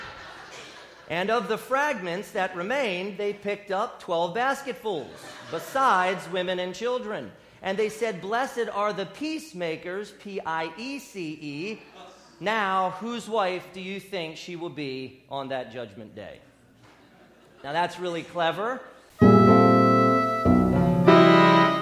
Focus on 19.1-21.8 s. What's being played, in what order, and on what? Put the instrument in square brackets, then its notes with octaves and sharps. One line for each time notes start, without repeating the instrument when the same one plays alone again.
[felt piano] A#2 G3 [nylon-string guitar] G#4 [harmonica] E5
[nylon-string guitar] C4 A4 F5
[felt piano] B1 [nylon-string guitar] F4 D5
[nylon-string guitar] C#3 F3
[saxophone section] G3 G#3 E4 [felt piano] F#4 [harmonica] D#5